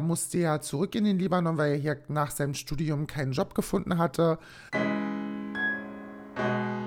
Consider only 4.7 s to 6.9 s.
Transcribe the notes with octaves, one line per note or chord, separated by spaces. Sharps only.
C#3 E3 G#3 B6
G#6
B2 G#3